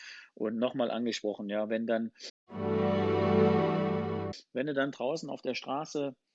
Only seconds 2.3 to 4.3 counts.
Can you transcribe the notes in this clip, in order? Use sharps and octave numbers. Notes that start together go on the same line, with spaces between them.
G2 E3 G3 A3 F#4